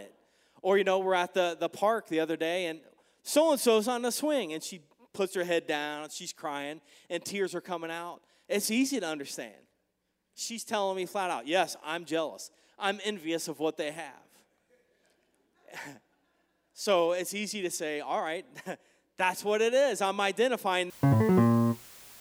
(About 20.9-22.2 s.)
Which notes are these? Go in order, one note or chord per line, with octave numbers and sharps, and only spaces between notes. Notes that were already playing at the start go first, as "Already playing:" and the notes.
C#3
A2
A3
F#3
A#2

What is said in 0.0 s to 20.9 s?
it. Or, you know, we're at the, the park the other day and so and so's on the swing and she puts her head down she's crying and tears are coming out. It's easy to understand. She's telling me flat out, yes, I'm jealous. I'm envious of what they have. so it's easy to say, all right, that's what it is. I'm identifying